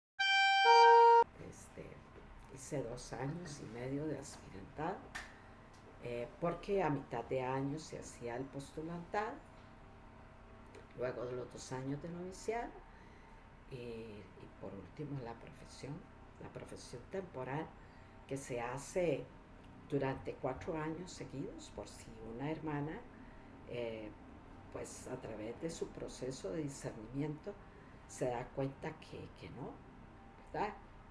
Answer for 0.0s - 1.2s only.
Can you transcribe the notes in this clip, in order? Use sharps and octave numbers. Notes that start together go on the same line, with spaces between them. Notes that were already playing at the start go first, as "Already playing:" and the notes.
G5
A#4